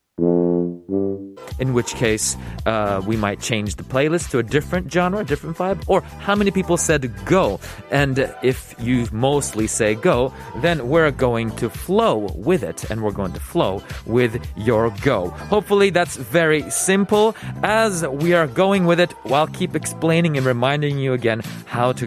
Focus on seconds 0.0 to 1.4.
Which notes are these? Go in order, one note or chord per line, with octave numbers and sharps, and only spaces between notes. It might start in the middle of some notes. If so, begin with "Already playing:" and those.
F2
G2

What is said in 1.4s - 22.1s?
In which case, uh, we might change the playlist to a different genre, a different vibe, or how many people said go. And if you mostly say go, then we're going to flow with it, and we're going to flow with your go. Hopefully, that's very simple. As we are going with it, I'll keep explaining and reminding you again how to